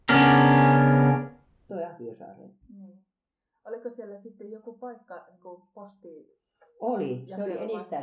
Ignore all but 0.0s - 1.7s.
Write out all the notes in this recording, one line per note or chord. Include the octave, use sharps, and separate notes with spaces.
C#3 B3 C#4 D4 A#4